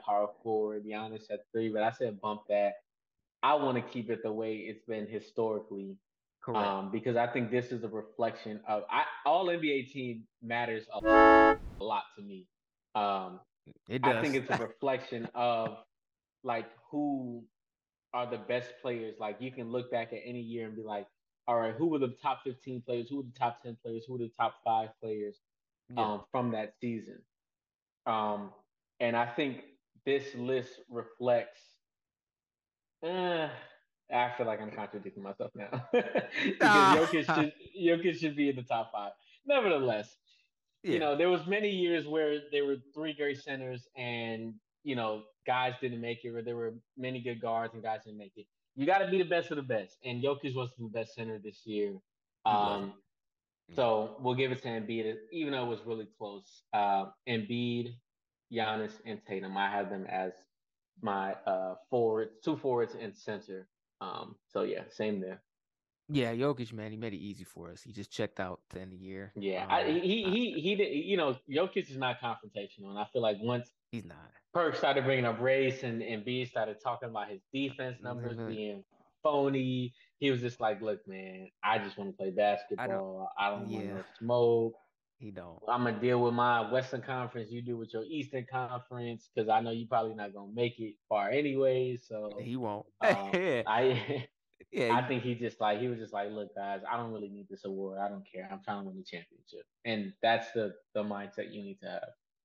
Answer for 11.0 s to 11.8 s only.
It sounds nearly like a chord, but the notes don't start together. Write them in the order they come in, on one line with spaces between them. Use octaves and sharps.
E4 C#5 C#4 A4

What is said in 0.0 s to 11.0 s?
at power forward, Giannis at three, but I said bump that. I want to keep it the way it's been historically. Correct. Um, because I think this is a reflection of I, all NBA team matters a